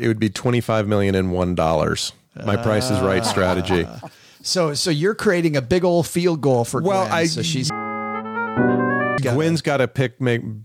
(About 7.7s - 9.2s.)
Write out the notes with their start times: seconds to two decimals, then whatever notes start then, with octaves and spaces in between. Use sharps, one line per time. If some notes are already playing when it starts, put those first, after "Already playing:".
Already playing: A2 G#4
8.13 A4
8.24 A4
8.35 A#4
8.46 A4
8.56 B2 G3 B3 D4 F#4 B4
8.68 C5
8.78 C5
8.89 C#5
8.99 D5